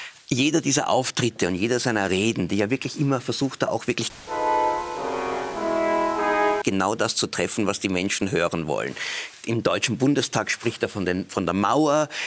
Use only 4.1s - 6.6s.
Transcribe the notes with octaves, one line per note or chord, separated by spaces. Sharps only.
D#4 F4 G#4 A4 B4 C5
C2 F#2 C#3
B2 G#3 E4
G#3 D#4 E4 G#4